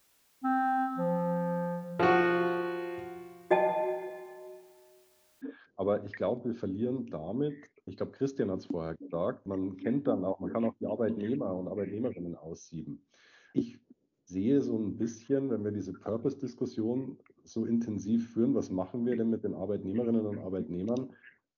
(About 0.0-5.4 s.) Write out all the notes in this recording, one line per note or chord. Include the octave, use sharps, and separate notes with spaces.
C4
F3
F3 F#4
F#4 D#5 G5 A5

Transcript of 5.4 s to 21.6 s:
aber ich glaube, wir verlieren damit, ich glaube, Christian hat es vorher gesagt, man kennt dann auch, man kann auch die Arbeitnehmer und Arbeitnehmerinnen aussieben. Ich sehe so ein bisschen, wenn wir diese Purpose-Diskussion so intensiv führen, was machen wir denn mit den Arbeitnehmerinnen und Arbeitnehmern,